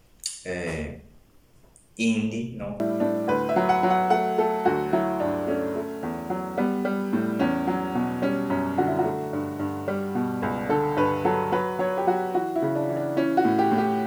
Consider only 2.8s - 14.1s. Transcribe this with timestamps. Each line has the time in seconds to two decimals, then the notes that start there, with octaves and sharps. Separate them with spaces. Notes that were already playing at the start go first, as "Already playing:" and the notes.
Already playing: A2 G3 D4 E4
3.00 A2 D4
3.27 D2 B4
3.49 E5
3.56 F#3
3.69 F#5
3.83 F#3
3.90 F#5
4.10 A3 F#5
4.38 A3 A4
4.65 D2 F#4
4.93 F#3 E4
5.20 G2 D4
5.47 A3 C#4
5.76 A3
6.03 E2
6.30 F#3
6.57 G3 B3
6.85 G3
7.13 A2
7.39 E2 C#4
7.67 F#3
7.95 B2
8.22 G3 C#4
8.50 F#2 C#4
8.78 D3 F#4
8.88 E4
8.98 F#4
9.05 A3
9.33 G2
9.59 G2
9.88 G3
10.15 B2
10.42 C#2
10.69 D3 A4
10.96 G2 B4
11.24 F#3 A4
11.52 F#3 B4
11.79 F#3 C#5
11.97 G4
12.07 F#3 F#4
12.35 E3 F#4
12.56 E4
12.62 C#3
12.75 D4
12.89 E3
12.97 D4
13.16 E3 C#4
13.37 F#4
13.45 A2
13.59 G4
13.72 A2
13.78 G4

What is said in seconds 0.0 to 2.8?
eh, indie, ¿no?